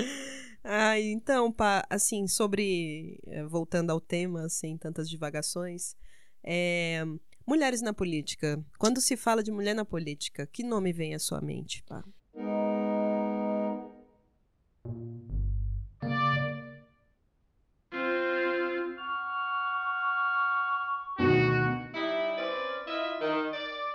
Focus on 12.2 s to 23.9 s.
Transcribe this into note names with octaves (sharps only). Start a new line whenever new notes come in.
G#3 B3 D#4 A#4
A#2
G1
C#3 A#3 D5
C4 F4
F#5 C#6 F6
D2 B2 D#3 F#4
G3 D#4 E4
C4 C#4 B4 D5
E4 F4 D#5 E5
D#3
D5